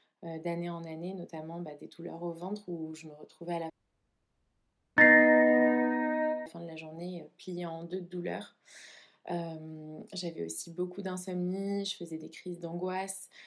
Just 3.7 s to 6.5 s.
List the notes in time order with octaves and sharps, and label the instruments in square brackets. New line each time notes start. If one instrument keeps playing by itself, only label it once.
[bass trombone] B3 [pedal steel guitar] D#4 [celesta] A6 A#6 C7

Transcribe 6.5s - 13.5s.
fin de la journée pliée en deux de douleurs. J'avais aussi beaucoup d'insomnie, je faisais des crises d'angoisse,